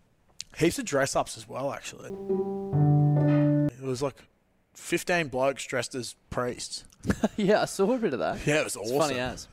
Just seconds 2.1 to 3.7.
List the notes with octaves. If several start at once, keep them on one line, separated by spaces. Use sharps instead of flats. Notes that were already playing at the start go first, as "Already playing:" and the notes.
Already playing: G3
G3
D3
D4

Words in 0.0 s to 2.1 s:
heaps of dress ups as well, actually.